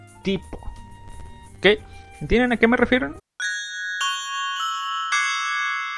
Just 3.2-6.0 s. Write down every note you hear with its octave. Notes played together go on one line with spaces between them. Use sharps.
F#6 G#6 A#6
C#6 F#6 F7 G7
E6 F#7
D6 F#6 G#6 C7 C#7